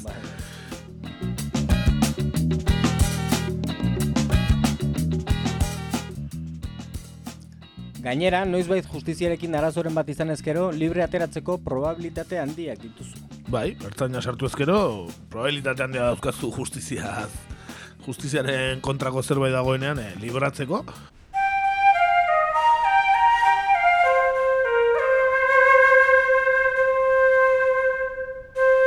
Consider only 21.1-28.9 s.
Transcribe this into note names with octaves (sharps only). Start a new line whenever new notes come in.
G5
G5
F5
F5
D#5
A#5
G5
A#5
G5
F5
C5
C5
A#4
D#5
C5
C5
C5